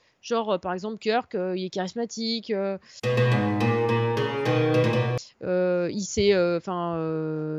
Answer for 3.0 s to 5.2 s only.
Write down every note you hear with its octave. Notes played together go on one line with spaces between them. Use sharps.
B2
B2
G#2
A#2
A#2
C#3
B2 D#3
B2
A#2
B2